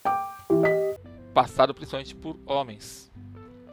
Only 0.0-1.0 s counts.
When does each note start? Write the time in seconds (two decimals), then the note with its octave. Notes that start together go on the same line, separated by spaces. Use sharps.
0.05 G5 D6
0.50 E3 G4
0.63 D#5 B6